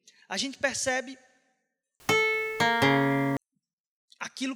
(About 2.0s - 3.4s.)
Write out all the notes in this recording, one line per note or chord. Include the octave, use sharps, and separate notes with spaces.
A4
A#3
C#3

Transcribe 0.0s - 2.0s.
a gente percebe